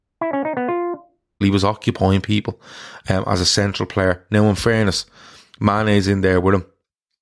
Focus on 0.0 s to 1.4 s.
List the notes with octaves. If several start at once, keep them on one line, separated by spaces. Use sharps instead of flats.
E4
C#4
D#4
B3
F4